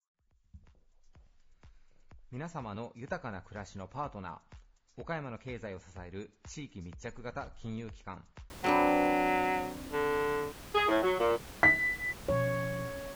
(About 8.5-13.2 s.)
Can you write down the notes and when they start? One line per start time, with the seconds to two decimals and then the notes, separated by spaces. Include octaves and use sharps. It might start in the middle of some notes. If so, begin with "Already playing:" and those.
8.64 F#3 C4 D4 B4
9.93 D3
10.75 G#4
10.88 A2
11.03 F#3
11.19 A#2
11.63 B6
12.29 B2 F3 C#5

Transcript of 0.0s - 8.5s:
皆様の豊かな暮らしのパートナー岡山の経済を支える地域密着型金融機関